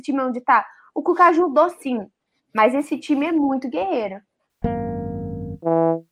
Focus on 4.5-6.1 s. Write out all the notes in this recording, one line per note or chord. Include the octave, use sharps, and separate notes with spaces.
G#1 F#2 A#3
E3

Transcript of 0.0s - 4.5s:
time onde está. O Cuca ajudou sim, mas esse time é muito guerreiro.